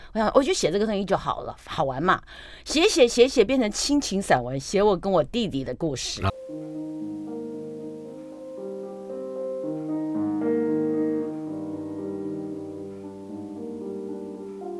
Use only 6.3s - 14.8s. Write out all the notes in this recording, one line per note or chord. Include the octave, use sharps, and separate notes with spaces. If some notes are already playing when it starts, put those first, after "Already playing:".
Already playing: C5
D#3
D#4
G#2
A#3
D#3
D#4
C4
C5
G3
G4
C4
C5
D#3
D#4
G#2
A#3
D#3
D#4
D#3
G2
G2
G3
D#3
G2
G3
D4
G#2
A#3
G3
D4
G3
F4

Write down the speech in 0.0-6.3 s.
我想我就写这个东西就好了，好玩嘛。写写写写变成亲情散文，写我跟我弟弟的故事啊。